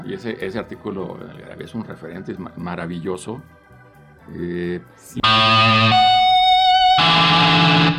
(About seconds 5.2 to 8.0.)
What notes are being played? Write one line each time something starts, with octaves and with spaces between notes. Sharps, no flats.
A2
F#5
D3 E3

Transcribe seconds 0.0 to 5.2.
Y ese, ese artículo es un referente, es ma- maravilloso. Eh, Sí.